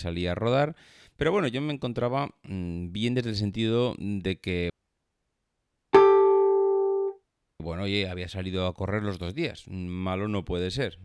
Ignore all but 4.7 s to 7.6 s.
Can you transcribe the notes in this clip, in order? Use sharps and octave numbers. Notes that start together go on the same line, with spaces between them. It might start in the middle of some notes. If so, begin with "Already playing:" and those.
G4 A4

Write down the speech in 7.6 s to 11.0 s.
bueno, oye, había salido a correr los dos días. Malo no puede ser.